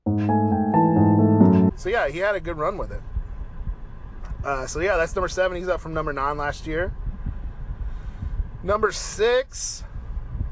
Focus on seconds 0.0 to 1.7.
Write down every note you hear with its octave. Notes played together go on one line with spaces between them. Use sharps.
G#2
A3 G#5
G#2 G5
E3 A5
G#2
A3
F#2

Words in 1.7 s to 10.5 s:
So yeah, he had a good run with it. Uh, so yeah, that's number seven. He's up from number nine last year. Number six,